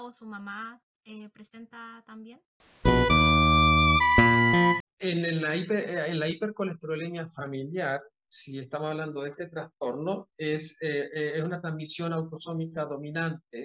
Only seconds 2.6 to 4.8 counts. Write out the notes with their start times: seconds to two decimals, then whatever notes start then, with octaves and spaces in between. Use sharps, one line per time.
2.85 A#1 B2 B4
3.10 D#2 D6
4.00 B5
4.18 A#2
4.53 F3